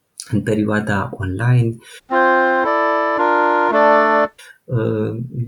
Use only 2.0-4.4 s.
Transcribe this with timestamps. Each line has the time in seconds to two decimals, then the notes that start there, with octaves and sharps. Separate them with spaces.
2.10 C4 F4 C5
2.63 E4 A4 D5
3.17 D4 F4 A#4
3.71 A3 D4 A4 D5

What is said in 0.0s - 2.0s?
în perioada online.